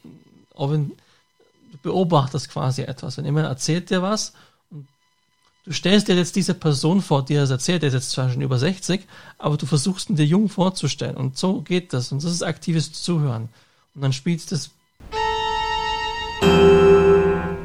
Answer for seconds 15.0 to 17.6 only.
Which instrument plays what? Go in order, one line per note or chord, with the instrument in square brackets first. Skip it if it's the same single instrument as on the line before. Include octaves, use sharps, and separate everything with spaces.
[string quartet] A4 A#5
[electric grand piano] E2 G3 [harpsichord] F3 C5 [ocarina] G4 [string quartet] E6